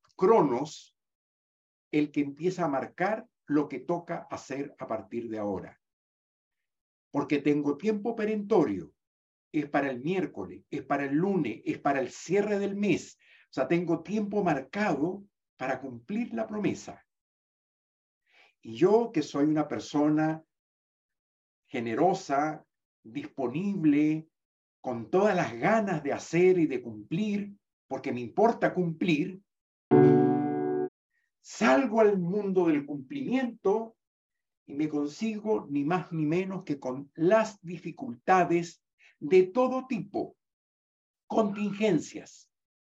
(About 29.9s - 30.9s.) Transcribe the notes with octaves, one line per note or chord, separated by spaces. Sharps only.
B2 D3